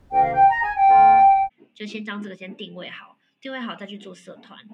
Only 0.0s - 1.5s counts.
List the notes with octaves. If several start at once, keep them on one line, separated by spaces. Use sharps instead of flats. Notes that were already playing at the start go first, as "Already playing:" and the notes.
D2 C3 D#3 A#3 G5
F5
G5
A#5
G#5
G5
F2 D#3 A#3 F4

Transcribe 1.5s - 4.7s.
就先将这个先定位好，定位好再去做社团，